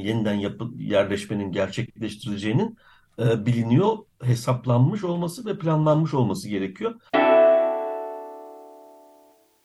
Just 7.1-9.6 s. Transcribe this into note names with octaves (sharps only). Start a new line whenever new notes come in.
C4 D4 E4 F#4 A4 E5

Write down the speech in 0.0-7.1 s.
yeniden yapı, yerleşmenin gerçekleştirileceğinin e, biliniyor, hesaplanmış olması ve planlanmış olması gerekiyor.